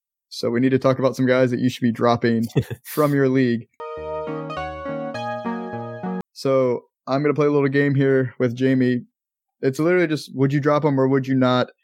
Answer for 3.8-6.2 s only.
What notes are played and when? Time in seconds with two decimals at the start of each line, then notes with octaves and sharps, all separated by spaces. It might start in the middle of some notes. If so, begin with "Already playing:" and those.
Already playing: A#4 D#5
3.97 D#2
4.27 D#3 A#3 C#4
4.50 D#5
4.57 D#2 C#5 F#5
4.85 D#3 A#3 C#4
5.14 A#2 D#5 G#5
5.45 F#3 A#3
5.73 A#2
6.03 F#3 A#3